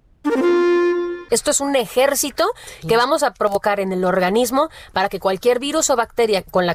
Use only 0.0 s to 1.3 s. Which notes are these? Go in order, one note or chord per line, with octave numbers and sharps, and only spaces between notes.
D4
A#4
C4
F4